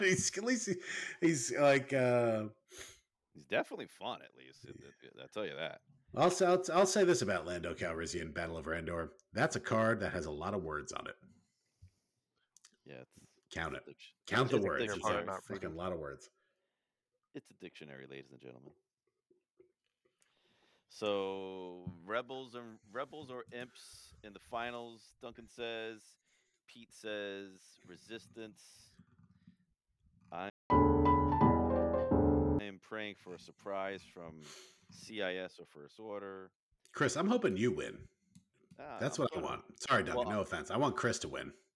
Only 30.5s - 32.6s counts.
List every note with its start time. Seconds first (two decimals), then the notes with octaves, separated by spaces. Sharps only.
30.70 E1 D2 D3 B5
31.05 B5
31.32 A5
31.41 E1 E2 B2 G3 B5
31.70 C5
31.76 D5
31.93 C5
32.11 E1 D2 D3 G3